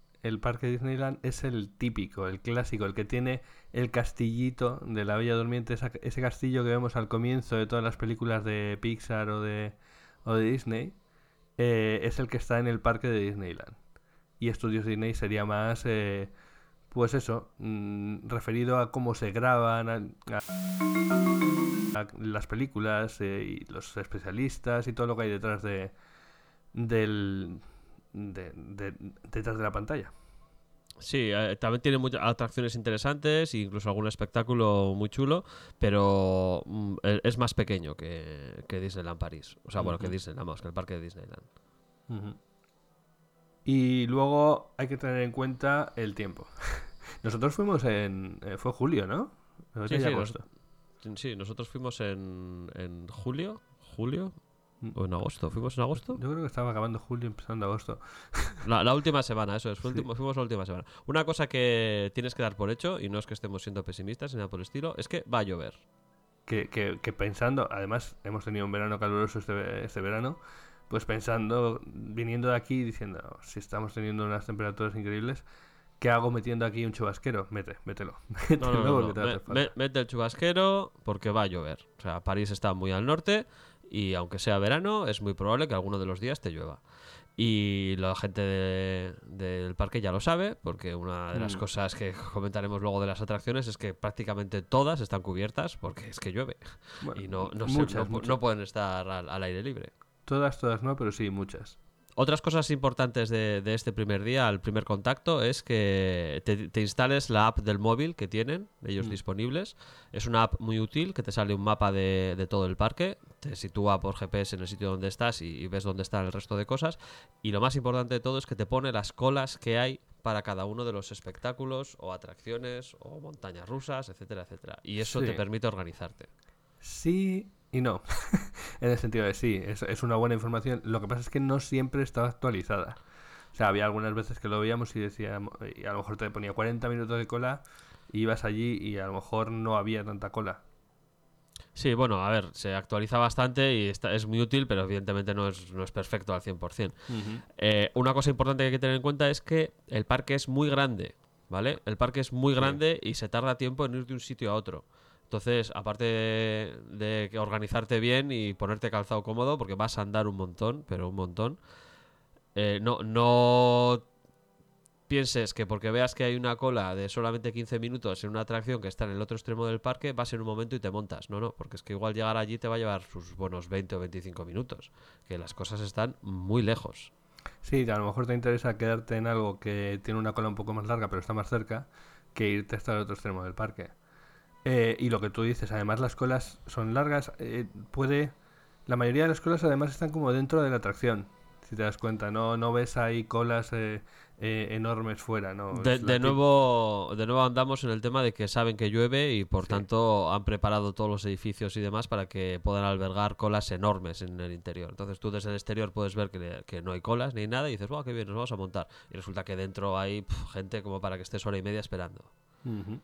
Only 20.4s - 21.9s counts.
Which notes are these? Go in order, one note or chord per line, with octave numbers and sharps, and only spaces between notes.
F#3
F#3
F#3 D#4
F#3 E4
F#3 C4 F#4
C4 E4
D#3 D#4
C4 E4
G#3